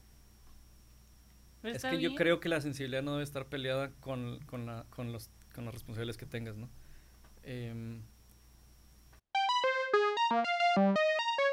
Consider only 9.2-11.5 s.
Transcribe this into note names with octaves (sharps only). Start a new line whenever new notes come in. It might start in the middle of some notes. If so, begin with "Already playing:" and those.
G5
B5
C5
G#4
A#5
A#3
F5
F5
G3
D#5
A#5
C#5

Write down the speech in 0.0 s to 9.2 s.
Es que yo creo que la sensibilidad no debe estar peleada con, con, la, con, los, con las responsabilidades que tengas, ¿no? Em,